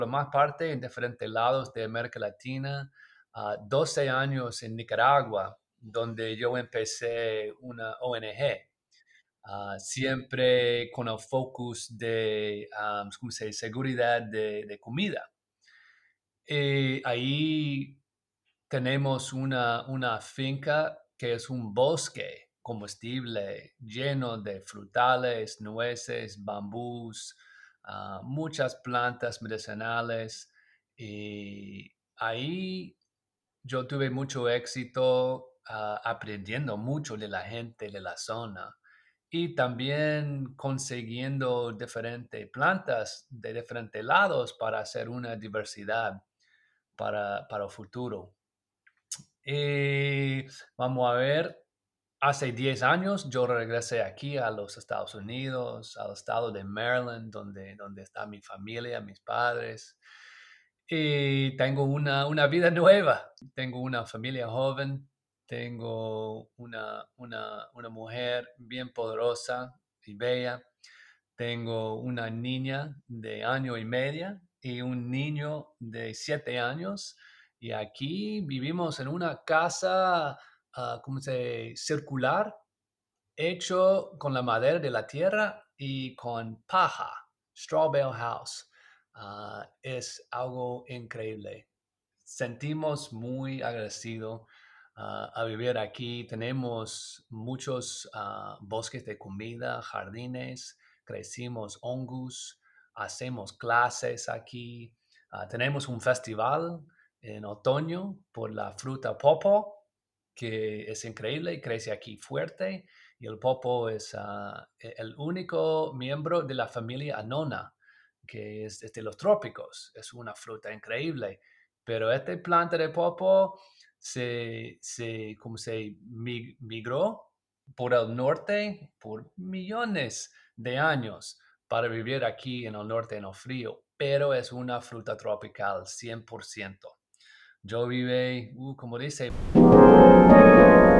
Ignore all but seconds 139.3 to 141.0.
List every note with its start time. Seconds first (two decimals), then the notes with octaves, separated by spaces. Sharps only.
139.55 F3 G#3 B3 D#4 F4 G4
139.72 C#4 G#4 A#4 C5
139.87 F#3 D#4 A4
140.29 A3 A#3 D4 C#5 D#5
140.57 F4 B4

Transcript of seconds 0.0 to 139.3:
la más parte en diferentes lados de América Latina, 12 años en Nicaragua, donde yo empecé una ONG, ah, siempre con el focus de ¿cómo se seguridad de, de comida. Y ahí tenemos una, una finca que es un bosque combustible lleno de frutales, nueces, bambús, ah, muchas plantas medicinales. Y ahí yo tuve mucho éxito ah, aprendiendo mucho de la gente de la zona y también consiguiendo diferentes plantas de diferentes lados para hacer una diversidad para, para el futuro. Y vamos a ver, Hace 10 años yo regresé aquí a los Estados Unidos, al estado de Maryland, donde, donde está mi familia, mis padres. Y tengo una, una vida nueva. Tengo una familia joven, tengo una, una, una mujer bien poderosa y bella. Tengo una niña de año y media y un niño de siete años. Y aquí vivimos en una casa uh, ¿cómo se circular, hecho con la madera de la tierra y con paja, straw bale house. Ah, es algo increíble. Sentimos muy agradecidos ah, a vivir aquí. Tenemos muchos bosques de comida, jardines, crecimos hongos, hacemos clases aquí. tenemos un festival en otoño por la fruta popo que es increíble y crece aquí fuerte. Y el popo es ah, e-, el único miembro de la familia Anona, que es de los trópicos. Es una fruta increíble. Pero esta planta de popo se, se, como se migró por el norte por millones de años para vivir aquí en el norte en el frío, pero es una fruta tropical 100%. Yo viví, uh, como dice,